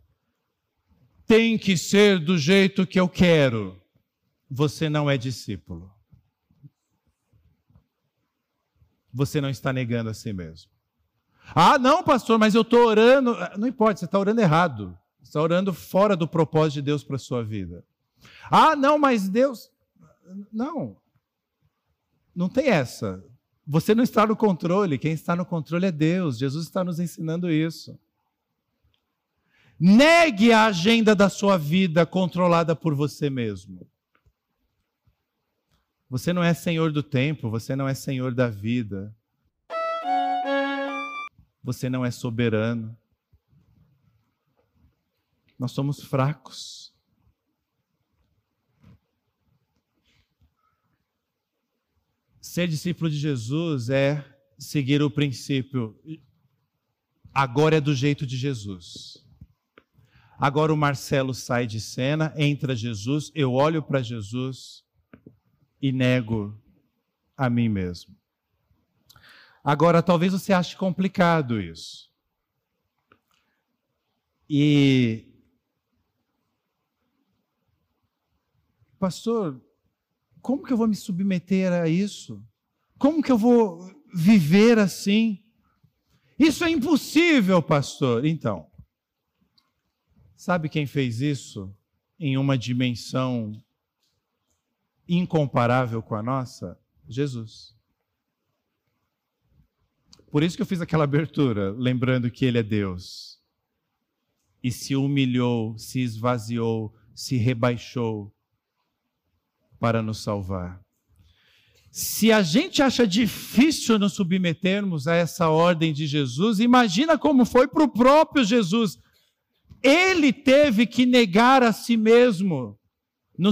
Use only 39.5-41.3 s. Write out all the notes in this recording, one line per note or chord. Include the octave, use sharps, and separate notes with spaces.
E5
C#4 F#5
C#4 C#5
D6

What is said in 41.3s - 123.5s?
você não é soberano. Nós somos fracos. Ser discípulo de Jesus é seguir o princípio. Agora é do jeito de Jesus. Agora o Marcelo sai de cena, entra Jesus, eu olho para Jesus e nego a mim mesmo. Agora, talvez você ache complicado isso. E. Pastor, como que eu vou me submeter a isso? Como que eu vou viver assim? Isso é impossível, pastor. Então, sabe quem fez isso em uma dimensão incomparável com a nossa? Jesus. Por isso que eu fiz aquela abertura, lembrando que Ele é Deus. E se humilhou, se esvaziou, se rebaixou para nos salvar. Se a gente acha difícil nos submetermos a essa ordem de Jesus, imagina como foi para o próprio Jesus. Ele teve que negar a si mesmo, no